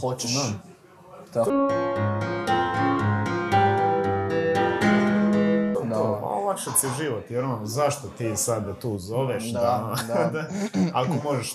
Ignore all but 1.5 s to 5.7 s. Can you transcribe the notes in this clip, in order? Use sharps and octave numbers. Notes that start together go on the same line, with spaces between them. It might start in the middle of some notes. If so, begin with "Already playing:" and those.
Already playing: C#4
F3
G#2
F3
F2 C4
C#3 F3
G#2
F3
G#2 G3
E3
G2
E3
F2 G3
C3 F3 G#3
E2
E3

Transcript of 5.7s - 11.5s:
To, da, to, ti je život, jer ono, zašto ti sad da tu zoveš, Da, da, da. ako možeš